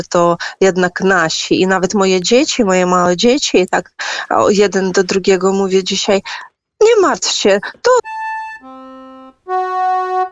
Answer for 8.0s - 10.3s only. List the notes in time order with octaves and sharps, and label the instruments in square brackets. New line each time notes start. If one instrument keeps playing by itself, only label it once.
[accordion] A5
C4
F#4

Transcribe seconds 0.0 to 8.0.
to jednak nasi. I nawet moje dzieci, moje małe dzieci, tak jeden do drugiego mówię dzisiaj, nie martw się, to